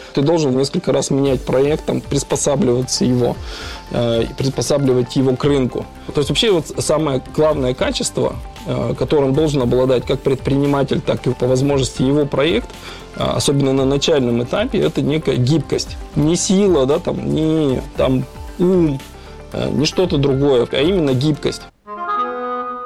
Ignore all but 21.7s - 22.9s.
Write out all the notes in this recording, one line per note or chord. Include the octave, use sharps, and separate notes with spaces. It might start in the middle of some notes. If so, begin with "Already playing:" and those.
G#3
F4
G#4
B3